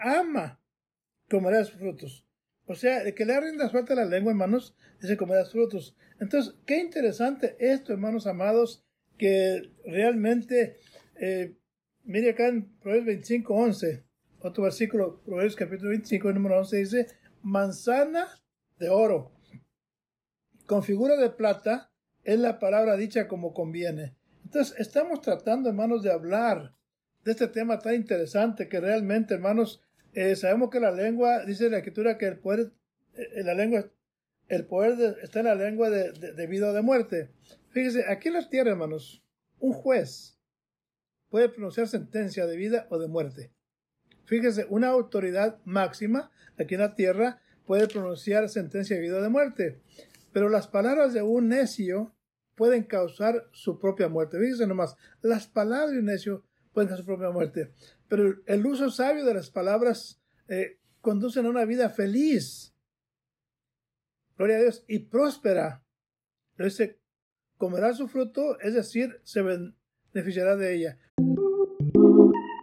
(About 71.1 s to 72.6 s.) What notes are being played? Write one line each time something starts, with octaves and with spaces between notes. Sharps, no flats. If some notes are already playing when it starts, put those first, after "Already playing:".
E3 C4
G4
D3
G#3 C4 E4 F4 G#4
A#5